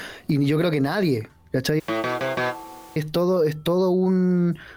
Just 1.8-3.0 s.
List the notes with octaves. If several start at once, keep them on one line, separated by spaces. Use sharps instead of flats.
A2
B2
C3
B2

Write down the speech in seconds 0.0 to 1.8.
y yo creo que nadie, ¿cachai?